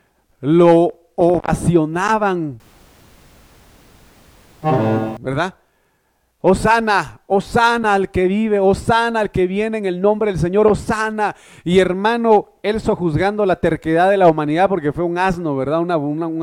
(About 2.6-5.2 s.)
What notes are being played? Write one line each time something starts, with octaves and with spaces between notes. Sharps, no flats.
D#3
C3
A2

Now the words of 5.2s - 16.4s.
¿verdad? Osana, Osana al que vive, Osana al que viene en el nombre del Señor, Osana. Y hermano, él sojuzgando la terquedad de la humanidad porque fue un asno, ¿verdad? un